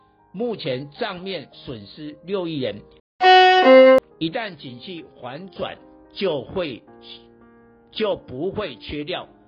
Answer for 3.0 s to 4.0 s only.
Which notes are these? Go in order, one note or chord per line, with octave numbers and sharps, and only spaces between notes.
F#4
C4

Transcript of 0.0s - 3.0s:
目前账面损失六亿元，